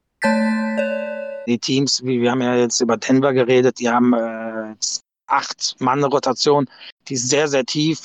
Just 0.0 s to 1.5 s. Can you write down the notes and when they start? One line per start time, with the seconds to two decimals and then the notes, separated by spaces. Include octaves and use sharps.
0.22 A3 C#5 A5 G6 A6 B6
0.78 C#5 D5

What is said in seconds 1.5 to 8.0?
Die Teams, wie wir haben ja jetzt über Denver geredet, die haben äh, acht Mann Rotation, die ist sehr, sehr tief.